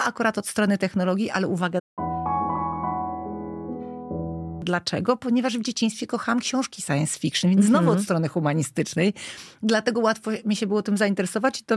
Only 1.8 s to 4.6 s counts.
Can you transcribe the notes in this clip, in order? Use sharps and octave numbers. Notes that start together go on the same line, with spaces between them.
E2 F#5 B5
G#5 C#6
E2
B5
G#5 C#6
C#6
E3 F#5 B5
G#3
B3
E2